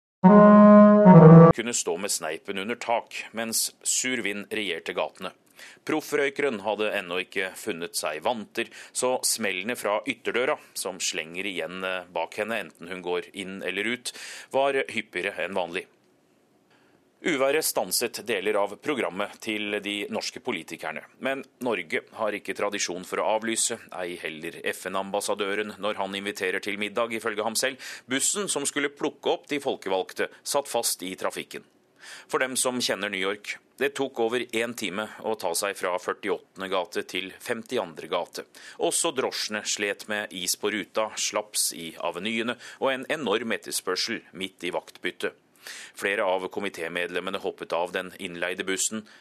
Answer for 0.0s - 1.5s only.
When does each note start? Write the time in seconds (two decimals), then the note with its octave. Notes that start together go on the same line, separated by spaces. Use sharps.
0.24 F#3
0.28 G#3
1.05 F#3
1.14 E3
1.20 D#3
1.28 E3